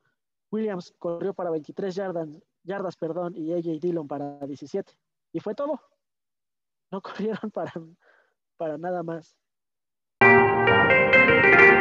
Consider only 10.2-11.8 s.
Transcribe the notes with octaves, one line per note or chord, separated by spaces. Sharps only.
A#2 A#3 G4
G2 G3 C4 A#4
C5
A#2 G3 C4 C5
A#4
G4
F4
F3 A#3 G4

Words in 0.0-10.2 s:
Williams corrió para 23 yardas, yardas perdón, y AJ Dillon para 17. Y fue todo. No corrieron para, para nada más.